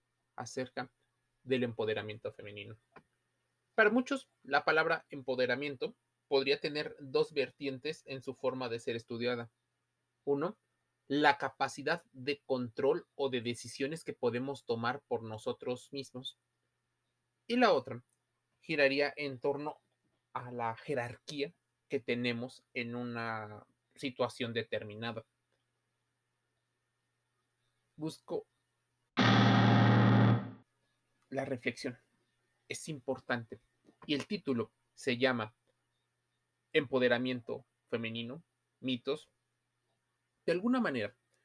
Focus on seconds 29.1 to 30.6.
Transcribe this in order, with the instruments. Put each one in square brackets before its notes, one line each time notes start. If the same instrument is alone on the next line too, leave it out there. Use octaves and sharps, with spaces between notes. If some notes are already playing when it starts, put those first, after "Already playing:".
[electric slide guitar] A#2 G3 G#3 A#3 C4